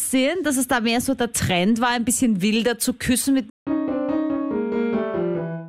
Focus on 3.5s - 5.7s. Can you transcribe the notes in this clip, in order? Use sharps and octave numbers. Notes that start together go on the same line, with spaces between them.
C#4 D#4
C4 D4
C#4 D#4
C#4 D#4
G#3 A#3
G#3 A#3
G3 A3
F3 G3
E3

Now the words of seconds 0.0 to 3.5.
sind, dass es da mehr so der Trend war, ein bisschen wilder zu küssen mit